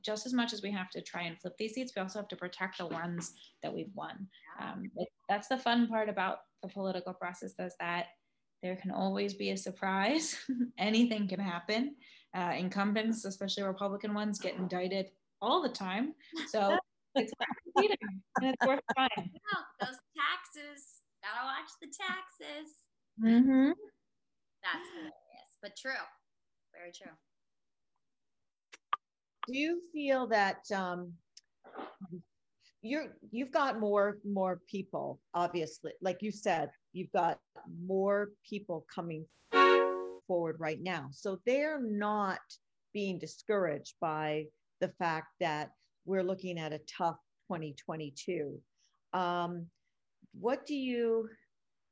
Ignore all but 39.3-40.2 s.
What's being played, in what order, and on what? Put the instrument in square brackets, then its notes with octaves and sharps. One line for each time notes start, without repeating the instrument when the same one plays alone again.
[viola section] C#4 F#4 A#4 C#5